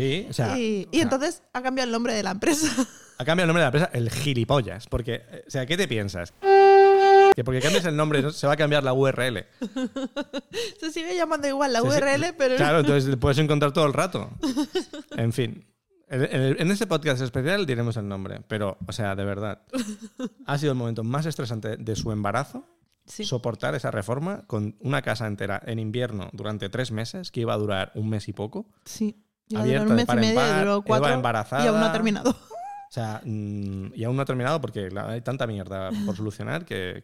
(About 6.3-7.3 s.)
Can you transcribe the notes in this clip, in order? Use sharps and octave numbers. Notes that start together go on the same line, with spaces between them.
G4
G4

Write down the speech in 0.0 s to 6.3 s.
Sí, o sea, y, entonces ha cambiado el nombre de la empresa. Ha cambiado el nombre de la empresa, el gilipollas. Porque, o sea, ¿qué te piensas?